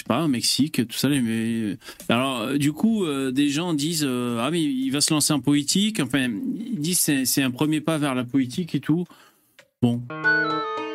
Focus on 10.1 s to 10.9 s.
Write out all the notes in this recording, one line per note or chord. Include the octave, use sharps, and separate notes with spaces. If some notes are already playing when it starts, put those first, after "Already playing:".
Already playing: D#3
A3 F#6
E6
A3
D#6
D#4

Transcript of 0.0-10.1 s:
sais pas, au Mexique, tout ça. Mais... Alors, euh, du coup, euh, des gens disent euh, Ah, mais il va se lancer en politique. Enfin, ils disent c'est c'est un premier pas vers la politique et tout. Bon,